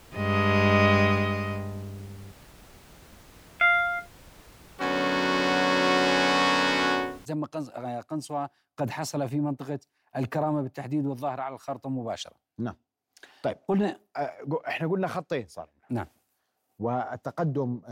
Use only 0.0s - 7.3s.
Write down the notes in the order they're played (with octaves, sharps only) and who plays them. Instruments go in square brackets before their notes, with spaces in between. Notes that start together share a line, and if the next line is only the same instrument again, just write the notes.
[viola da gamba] G2 G#3 D#5
[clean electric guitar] F5
[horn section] F#2 D3 F#3 B3 C#4 F#4